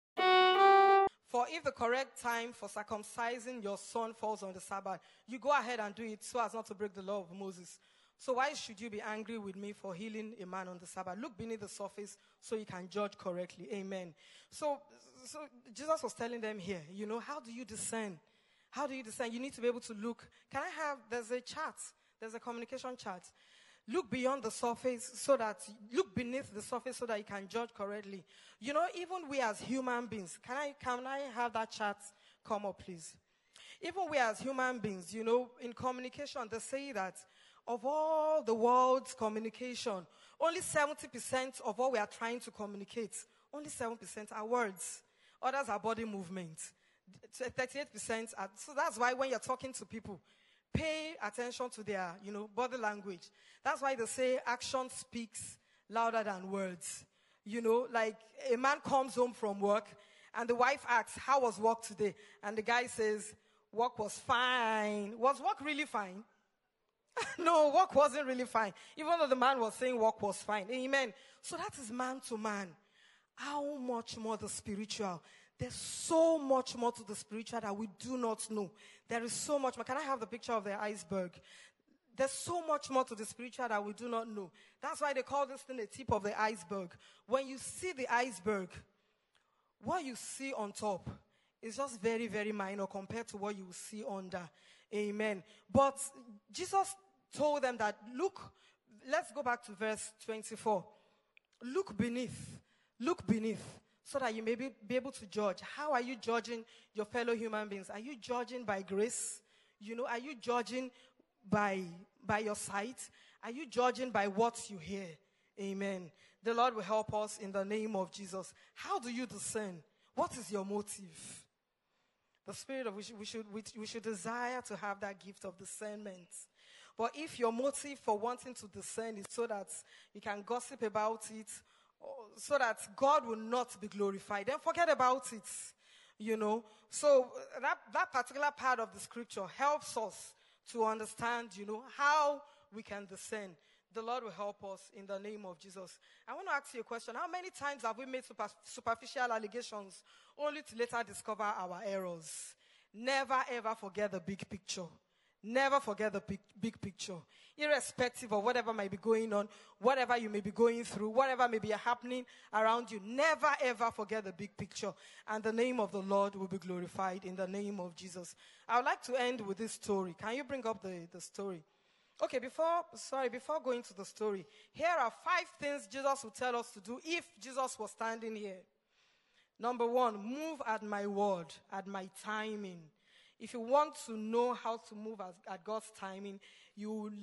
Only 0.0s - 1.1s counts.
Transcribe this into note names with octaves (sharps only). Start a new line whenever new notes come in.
F#4
G4